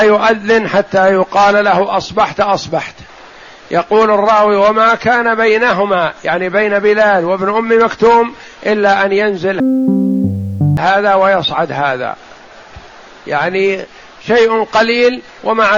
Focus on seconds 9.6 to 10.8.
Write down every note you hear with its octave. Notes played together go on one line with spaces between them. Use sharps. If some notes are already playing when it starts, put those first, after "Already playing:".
Already playing: C4
G3
G2
D3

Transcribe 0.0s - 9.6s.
يؤذن حتى يقال له أصبحت أصبحت. يقول الراوي وما كان بينهما يعني بين بلال وابن أم مكتوم إلا أن ينزل